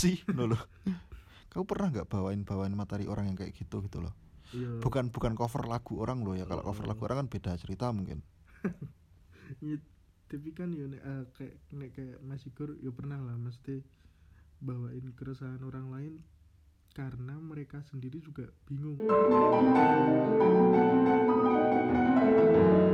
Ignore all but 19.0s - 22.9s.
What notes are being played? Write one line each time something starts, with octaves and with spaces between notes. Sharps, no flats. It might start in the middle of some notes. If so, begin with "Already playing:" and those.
Already playing: A3
G3 C6 E6
B2
A5 C6
D#4
G5 B5
C4
D#3 F#5 A5
C3
D#4
A3
F#3 G5 B5
B2
B2 F#5 A5
C4
A3 F#5 A5
B2
B5 D#6
B2
G5
F#5
D#4
B2 F#5
E2
F#5
C4
E5
A3
E3 E5
F#2
D#4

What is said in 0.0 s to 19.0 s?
sih? Loh kamu pernah nggak bawain bawain materi orang yang kayak gitu gitu loh? Iya. bukan bukan cover lagu orang loh ya. Kalau cover lagu orang kan beda cerita mungkin Iya, tapi kan ya nek, eh, kayak nek kayak Mas Igor ya pernah lah mesti bawain keresahan orang lain karena mereka sendiri juga bingung